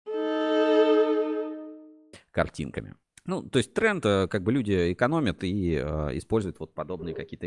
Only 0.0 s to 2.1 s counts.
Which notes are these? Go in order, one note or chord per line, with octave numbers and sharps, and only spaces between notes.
D#4 A4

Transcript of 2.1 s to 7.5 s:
картинками. Ну, то есть тренд, э, как бы люди экономят и э, используют вот подобные какие-то